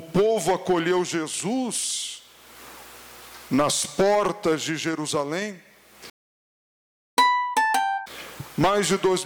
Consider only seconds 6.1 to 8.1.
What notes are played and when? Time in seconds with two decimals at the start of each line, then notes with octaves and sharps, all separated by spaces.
7.18 B5
7.57 A5
7.74 G5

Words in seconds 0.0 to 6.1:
povo acolheu Jesus nas portas de Jerusalém,